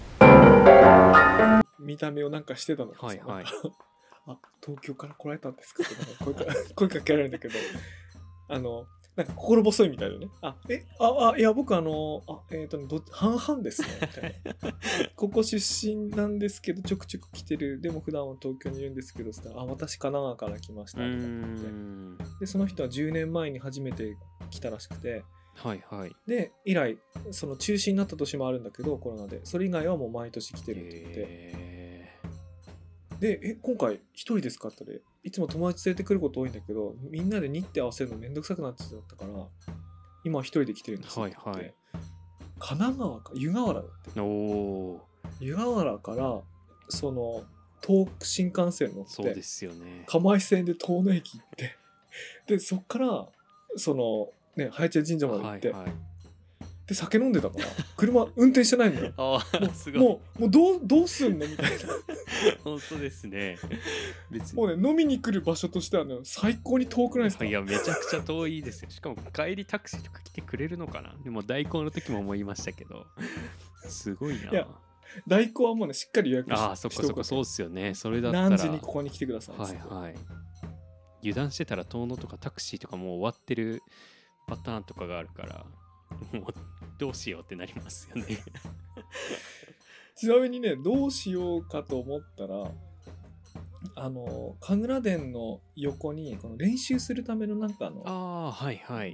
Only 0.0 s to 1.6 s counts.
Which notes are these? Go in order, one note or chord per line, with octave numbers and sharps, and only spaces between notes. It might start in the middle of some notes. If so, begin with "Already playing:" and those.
D#1 C#2 B3 C4 A5 D7
A#4
G4 C5 C#5 E5 F5 G5
F#2 F5 G5 A5
D#6 F6 A6 A#6
A3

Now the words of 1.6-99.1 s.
見た目をなんかしてたのかさはいはいあ東京から来られたんですか？とか声か声かけられるんだけどあのなんか心細いみたいだよね。あ、え、あ、あ、いや、僕あの、あ、えっ、とね、ど、半々ですね、みたいな。ここ出身なんですけど、ちょくちょく来てる。でも普段は東京にいるんですけど、つったらあ、私神奈川から来ました、みたいな感じで。んで、その人は10年前に初めて 来たらしくて、はいはいで、以来、その中止になった年もあるんだけど、コロナで。それ以外はもう毎年来てるって言って。へで、え、今回一人ですかって言ったら、いつも友達連れてくること多いんだけど、みんなで日程合わせるのめんどくさくなっちゃったから、今一人で来てるんですよ。はいはい神奈川か、湯河原だって。ーおー湯河原から、その、東北新幹線乗って、そうですよね釜石線で遠野駅行って、で、そっから、その、ね、早茶神社まで行って、はいはい。で、酒飲んでたから、車運転してないんだよ。ああすごい。もう、もうどう、どうすんの？みたいな。本当ですね。別に。もうね、飲みに来る場所としてはね、最高に遠くないですか？いやめちゃくちゃ遠いですよ。しかも帰りタクシーとか来てくれるのかな？でも代行の時も思いましたけど。すごいな。いや代行はもうね、しっかり予約しああそっかそっかそうっすよね。それだったら。何時にここに来てください。はいはい。油断してたら遠野とかタクシーとかもう終わってるパターンとかがあるからもうどうしようってなりますよね。ちなみにね、どうしようかと思ったら、あの、神楽殿の横に、この練習するためのなんかあの、ああはいはい。